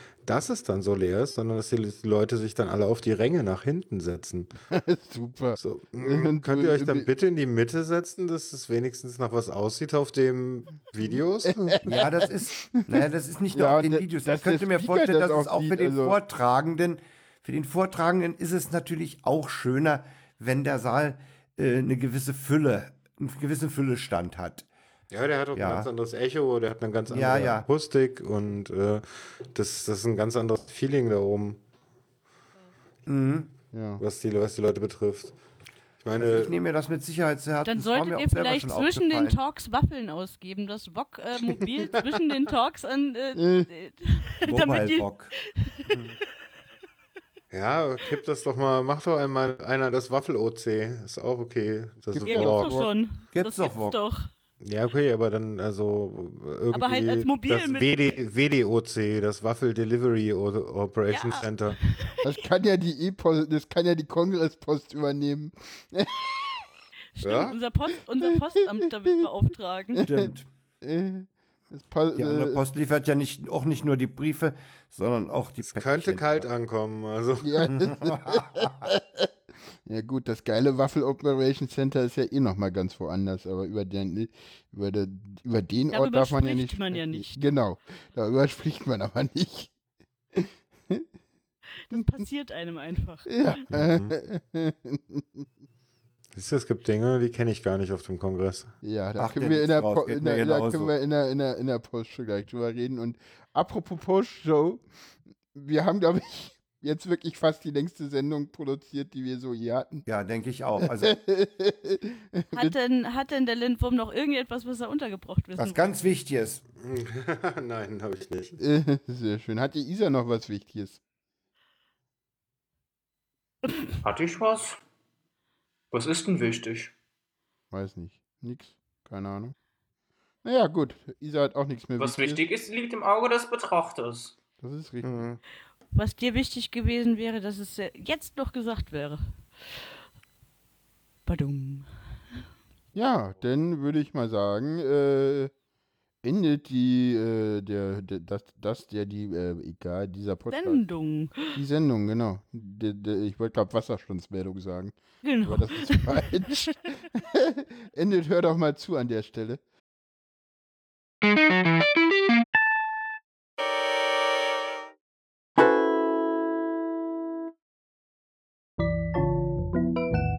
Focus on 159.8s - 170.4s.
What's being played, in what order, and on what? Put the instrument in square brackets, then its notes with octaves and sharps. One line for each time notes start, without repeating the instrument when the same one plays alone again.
[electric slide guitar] G#3
D#4
F#3
E3
D5
E4
G4
A#3
[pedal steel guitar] A5
[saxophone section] D#4 G4 A4 A#4 C#5 D5
[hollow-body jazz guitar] C#4 E4 F#4 A4 B4 C5
[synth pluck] C2 F#2 E3 D5 B6
G#1 C#3 E3 F4 C#5 A5
G#1 F2
F3 B3 E4
B4 E5 D7
A#1 E2 A2 D#3 F#5 E7